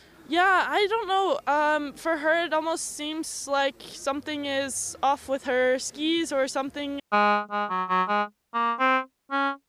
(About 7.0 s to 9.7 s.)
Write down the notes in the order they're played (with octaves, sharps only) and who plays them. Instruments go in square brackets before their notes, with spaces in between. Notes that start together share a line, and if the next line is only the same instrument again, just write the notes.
[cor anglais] G#3
G#3
F#3
F#3
G#3
A#3
C4
C#4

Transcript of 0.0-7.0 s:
Yeah, I don't know. Um, for her, it almost seems like something is off with her skis or something